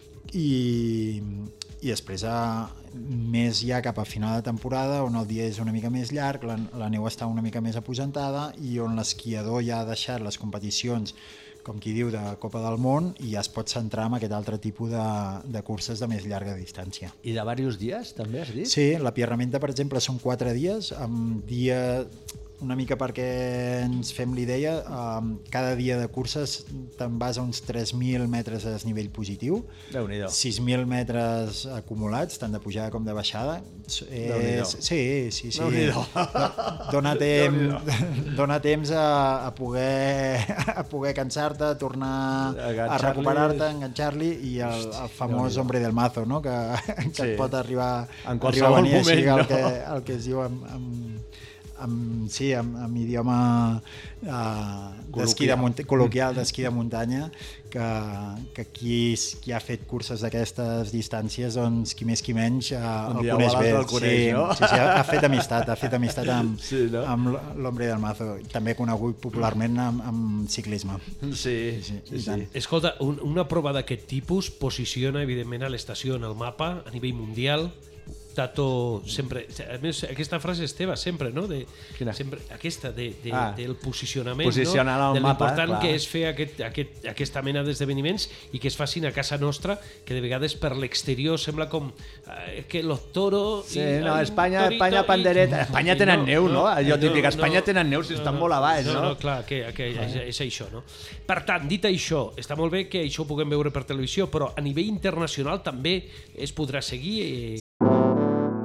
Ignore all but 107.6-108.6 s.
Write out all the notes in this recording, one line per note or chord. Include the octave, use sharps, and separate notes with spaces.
A2 C3 F#3 B3
D3